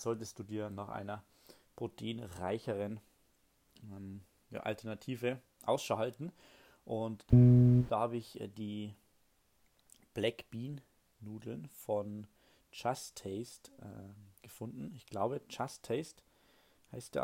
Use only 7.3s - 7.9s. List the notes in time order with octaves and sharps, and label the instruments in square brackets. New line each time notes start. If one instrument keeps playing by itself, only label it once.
[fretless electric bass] B2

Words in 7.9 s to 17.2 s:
da habe ich äh, die Black Bean Nudeln von Just Taste äh, gefunden. Ich glaube, Just Taste heißt der